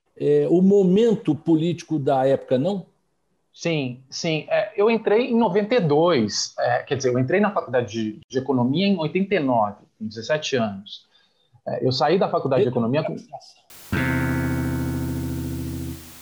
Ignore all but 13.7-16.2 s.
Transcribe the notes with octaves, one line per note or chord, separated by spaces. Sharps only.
E2 C3